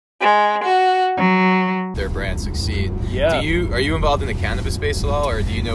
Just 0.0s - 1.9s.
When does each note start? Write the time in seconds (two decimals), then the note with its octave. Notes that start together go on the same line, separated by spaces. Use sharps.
0.22 G#3
0.64 F#4
1.17 F#3